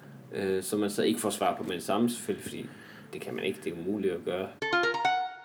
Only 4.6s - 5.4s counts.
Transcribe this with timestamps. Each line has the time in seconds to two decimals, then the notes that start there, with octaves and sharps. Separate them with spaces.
4.62 A4
4.73 F4
4.83 A#4
4.94 A#5
5.05 F#5